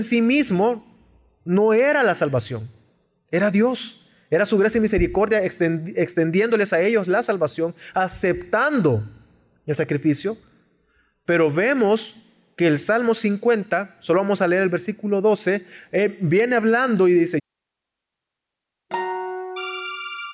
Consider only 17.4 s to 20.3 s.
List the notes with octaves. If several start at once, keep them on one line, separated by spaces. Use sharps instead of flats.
F#4 F5 A#5
D6 F6